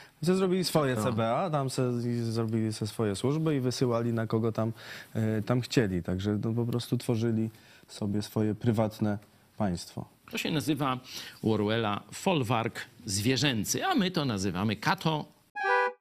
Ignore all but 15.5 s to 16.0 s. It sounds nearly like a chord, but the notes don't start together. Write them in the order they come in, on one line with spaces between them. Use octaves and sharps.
G#5 G5 G4 B4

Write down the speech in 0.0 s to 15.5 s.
Se zrobili swoje CBA, tam se, zrobili se swoje służby i wysyłali na kogo tam, e, tam chcieli. Także no, po prostu tworzyli sobie swoje prywatne państwo. To się nazywa u Orwella folwark zwierzęcy, a my to nazywamy kato